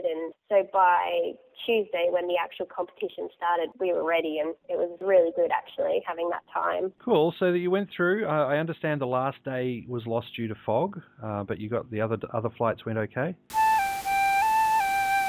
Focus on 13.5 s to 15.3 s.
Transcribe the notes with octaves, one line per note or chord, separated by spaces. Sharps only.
A5
G5
G5
A5
G5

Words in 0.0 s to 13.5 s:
And so by Tuesday, when the actual competition started, we were ready, and it was really good actually having that time. Cool. So that you went through. Uh, I understand the last day was lost due to fog, uh, but you got the other other flights went okay.